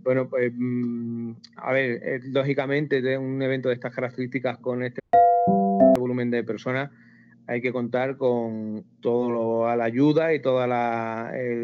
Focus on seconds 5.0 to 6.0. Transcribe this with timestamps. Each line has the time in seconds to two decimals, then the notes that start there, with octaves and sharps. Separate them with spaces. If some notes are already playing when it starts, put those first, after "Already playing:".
5.13 B4 F5
5.47 G3
5.80 C4 E5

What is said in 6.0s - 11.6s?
volumen de personas hay que contar con toda la ayuda y toda la,